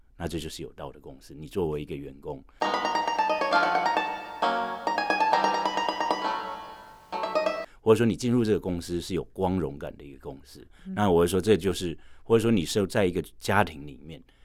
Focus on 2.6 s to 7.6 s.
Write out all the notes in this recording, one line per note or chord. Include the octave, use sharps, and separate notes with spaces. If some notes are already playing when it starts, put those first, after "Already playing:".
D#3 G#3 B3 A#5
B5
A#5
A#5
A#5
A5
D#5
C#5
F3 A3 D4 F5
F#5
F#5
A#5
A5
F#3 A#3 C#4
A#5
G#5
G#5
A5
E3 G3 C4 A#5
A#5
A#5
B5
A#5
B5
A#5
B5
F#3 A3 C#4
F#3 A3
E5
D#5
E5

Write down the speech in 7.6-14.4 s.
或者说你进入这个公司是有光荣感的一个公司，那我会说这就是，或者说你是在一个家庭里面，